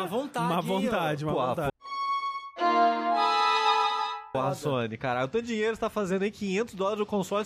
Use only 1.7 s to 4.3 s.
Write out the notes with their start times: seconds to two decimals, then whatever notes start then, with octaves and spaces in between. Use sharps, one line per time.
1.85 C#6
2.56 A#3 D#4 F4
3.15 A4 G#5 A5 B5 D#6 E6